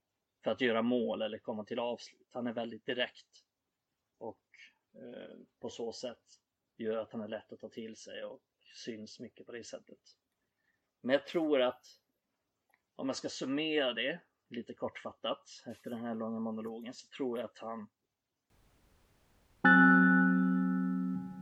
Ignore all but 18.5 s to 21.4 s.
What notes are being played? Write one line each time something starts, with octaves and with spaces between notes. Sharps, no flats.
F#3 C4 G#5 E6 F#6 A6